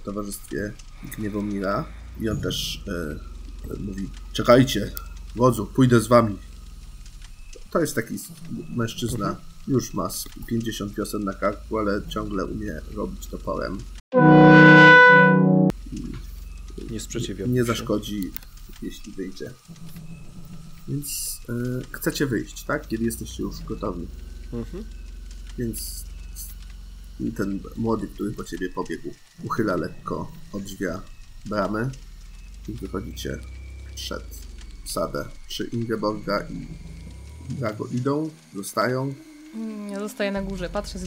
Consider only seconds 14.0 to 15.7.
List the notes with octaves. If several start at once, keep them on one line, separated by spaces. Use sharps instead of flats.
D#3 F#3 B3 B4
D#3 F#3 C#4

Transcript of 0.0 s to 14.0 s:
towarzystwie Gniewomira i on też e, mówi czekajcie, wodzu, pójdę z wami. To jest taki mężczyzna, już ma z 50 wiosen na karku, ale ciągle umie robić toporem